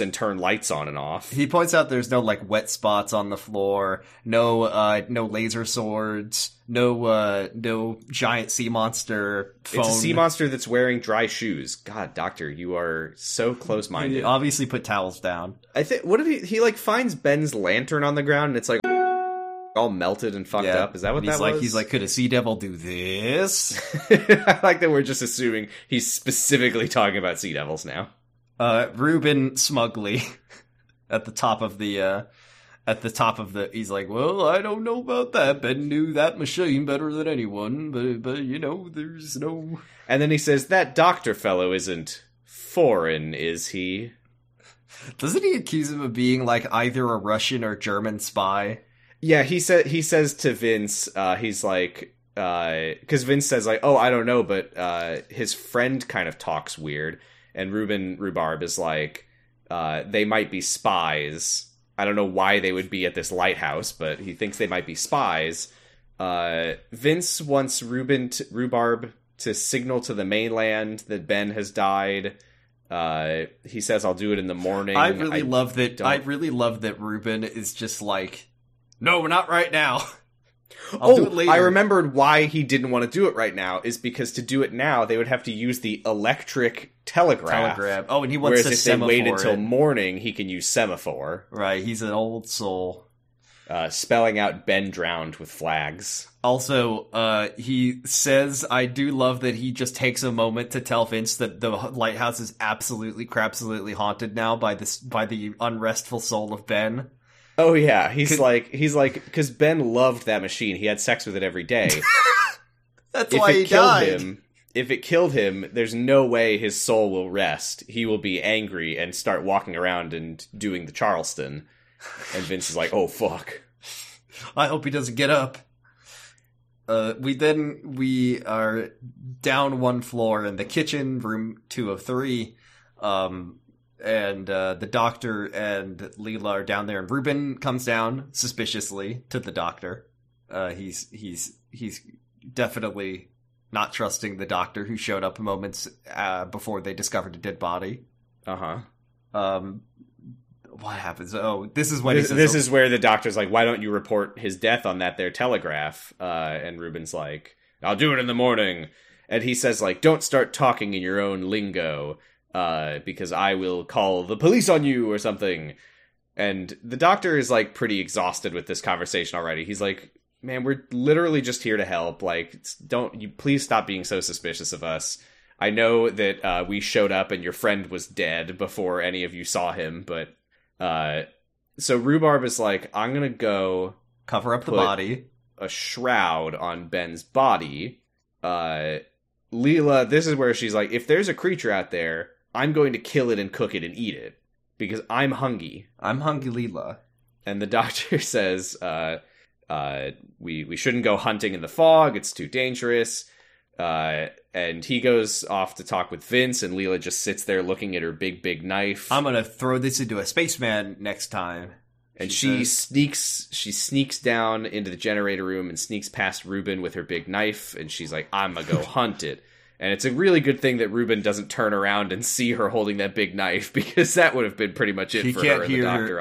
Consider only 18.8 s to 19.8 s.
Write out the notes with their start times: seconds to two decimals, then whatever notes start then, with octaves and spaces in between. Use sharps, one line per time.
18.84 F#4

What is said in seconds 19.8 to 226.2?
all melted and fucked up. Is that what And he's that like? was? He's like, could a sea devil do this? I like that we're just assuming he's specifically talking about sea devils now. Uh Reuben smugly at the top of the uh at the top of the he's like, Well, I don't know about that. Ben knew that machine better than anyone, but but you know, there's no And then he says that doctor fellow isn't foreign, is he? Doesn't he accuse him of being like either a Russian or German spy? Yeah, he said he says to Vince, uh, he's like, because Vince says like, oh, I don't know, but uh, his friend kind of talks weird, and Reuben Rhubarb is like, uh, they might be spies. I don't know why they would be at this lighthouse, but he thinks they might be spies. Uh, Vince wants Reuben to, Rhubarb to signal to the mainland that Ben has died. Uh, he says, "I'll do it in the morning." I really love that. don't- I really love that Reuben is just like, no, not right now. I'll do it later. Oh, I remembered why he didn't want to do it right now is because to do it now they would have to use the electric telegraph. telegram. Oh, and he wants Whereas to if they wait until morning, he can use semaphore, right. He's an old soul. uh, spelling out Ben drowned with flags. Also, uh, he says, I do love that he just takes a moment to tell Vince that the lighthouse is absolutely, absolutely haunted now by this, by the unrestful soul of Ben. Oh yeah, he's Could- like he's like because Ben loved that machine. He had sex with it every day. That's if why it he killed died. him, if it killed him, there's no way his soul will rest. He will be angry and start walking around and doing the Charleston. And Vince is like, "Oh fuck." I hope he doesn't get up. Uh, we then we are down one floor in the kitchen, room two of three, um, and uh, the doctor and Leela are down there, and Reuben comes down suspiciously to the doctor. Uh, he's he's he's definitely not trusting the doctor who showed up moments uh, before they discovered a dead body. Uh huh. Um, what happens? Oh, this is when he This, says, this is where the doctor's like, "Why don't you report his death on that there telegraph?" Uh, and Reuben's like, "I'll do it in the morning." And he says, "Like, don't start talking in your own lingo, uh, because I will call the police on you or something." And the doctor is like pretty exhausted with this conversation already. He's like, "Man, we're literally just here to help. Like, don't you please stop being so suspicious of us." I know that uh, we showed up and your friend was dead before any of you saw him, but uh, so Rhubarb is like, I'm gonna go cover up the body. a shroud on Ben's body. Uh, Leela, this is where she's like, if there's a creature out there, I'm going to kill it and cook it and eat it because I'm hungry. I'm hungry, Leela. And the doctor says, uh, uh, we, we shouldn't go hunting in the fog. It's too dangerous. Uh, and he goes off to talk with Vince and Leela just sits there looking at her big, big knife. I'm gonna throw this into a spaceman next time. and she she sneaks, she sneaks down into the generator room and sneaks past Reuben with her big knife. And she's like, I'm gonna go hunt it. And it's a really good thing that Reuben doesn't turn around and see her holding that big knife because that would have been pretty much it He for can't her and the doctor her